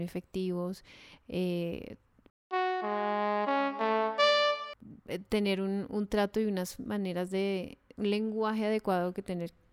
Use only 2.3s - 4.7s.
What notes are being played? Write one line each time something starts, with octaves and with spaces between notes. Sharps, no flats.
F#4
G#3
C#4
A3
D5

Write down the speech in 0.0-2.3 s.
efectivos, eh,